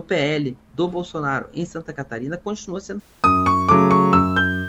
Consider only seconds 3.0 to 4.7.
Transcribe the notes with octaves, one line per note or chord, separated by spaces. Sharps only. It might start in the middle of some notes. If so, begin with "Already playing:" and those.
F#2 D#6
C#6
C#3 F#3 A3 D6
C#6
F#2 E6
G6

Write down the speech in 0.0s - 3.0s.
PL, do Bolsonaro, em Santa Catarina, continua sendo